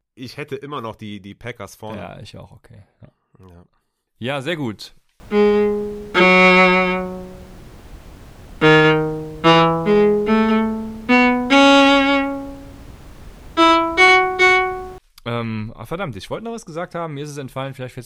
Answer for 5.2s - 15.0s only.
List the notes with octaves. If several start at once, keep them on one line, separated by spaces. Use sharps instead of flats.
G#3
F#3
D#3
E3
G#3
A3
B3
C#4
E4
F#4
F#4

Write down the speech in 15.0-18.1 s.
Ähm, ach, verdammt, ich wollte noch was gesagt haben, mir ist es entfallen, vielleicht fällt